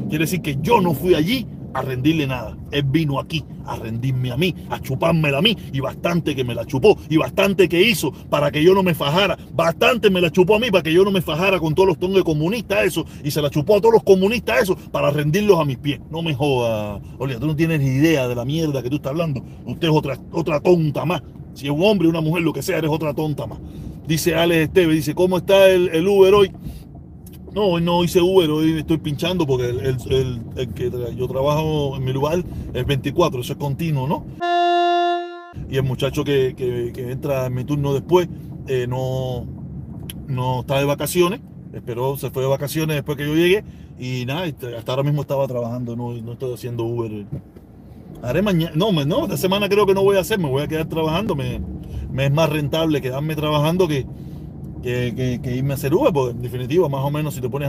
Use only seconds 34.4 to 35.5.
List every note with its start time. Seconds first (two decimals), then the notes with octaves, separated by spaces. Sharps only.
34.41 F4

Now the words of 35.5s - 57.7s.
Y el muchacho que, entra en mi turno después eh, no, no está de vacaciones, esperó, se fue de vacaciones después que yo llegué y nada, este, hasta ahora mismo estaba trabajando, no, no estoy haciendo Uber. Haré mañana, no, no, esta semana creo que no voy a hacer, me voy a quedar trabajando, me, me es más rentable quedarme trabajando que, que, que irme a hacer Uber, porque en definitiva, más o menos, si te pones